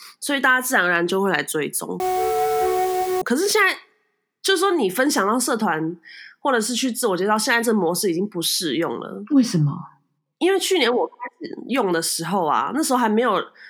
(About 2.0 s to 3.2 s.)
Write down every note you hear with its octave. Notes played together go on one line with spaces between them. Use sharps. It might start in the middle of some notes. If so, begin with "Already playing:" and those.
Already playing: F#4 F#5
A4
F#4
F#4